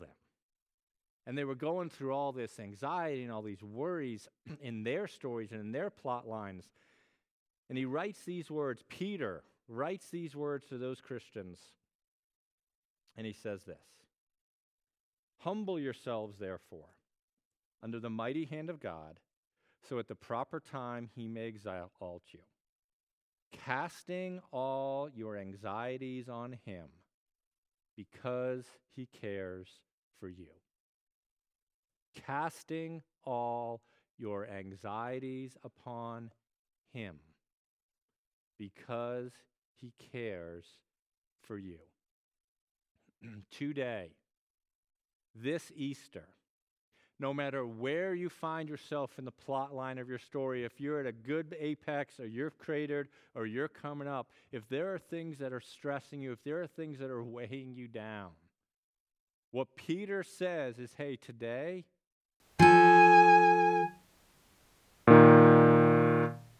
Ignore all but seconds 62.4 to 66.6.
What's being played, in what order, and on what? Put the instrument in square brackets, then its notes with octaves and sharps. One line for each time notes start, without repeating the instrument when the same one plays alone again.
[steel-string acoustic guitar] F3 A4 [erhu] G#5
[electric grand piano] A#2 D#3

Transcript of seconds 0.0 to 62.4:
them. And they were going through all this anxiety and all these worries in their stories and in their plot lines. And he writes these words, Peter writes these words to those Christians. And he says this Humble yourselves, therefore, under the mighty hand of God, so at the proper time he may exalt you, casting all your anxieties on him because he cares for you casting all your anxieties upon Him because He cares for you. Today, this Easter, no matter where you find yourself in the plot line of your story, if you're at a good apex or you're cratered or you're coming up, if there are things that are stressing you, if there are things that are weighing you down, what Peter says is hey, today,